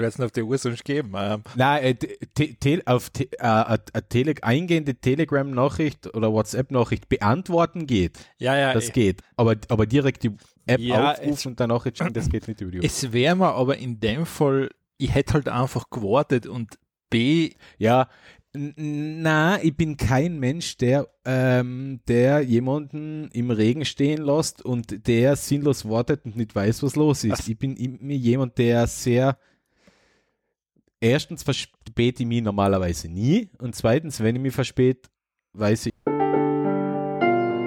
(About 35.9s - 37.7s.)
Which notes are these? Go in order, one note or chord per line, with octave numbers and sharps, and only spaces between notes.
D3 A4
G4
D3 A4
G3
G3
B2 F4 F5
B2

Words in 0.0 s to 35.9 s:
wird's denn auf der Uhr sonst geben? Ähm, Nein, äh, te, te, auf te, äh, eine Tele eingehende Telegram-Nachricht oder WhatsApp-Nachricht beantworten geht. ja, ja. Das äh, geht. Aber, aber direkt die App Ja, es- aufrufen und dann Nachricht schicken, das geht nicht über die Uhr. Es wäre mir aber in dem Fall, ich hätte halt einfach gewartet und B, Ja, na, ich bin kein Mensch, der, ähm, der jemanden im Regen stehen lässt und der sinnlos wartet und nicht weiß, was los ist. Ach. Ich bin immer jemand, der sehr, erstens verspäte ich mich normalerweise nie und zweitens, wenn ich mich verspät, weise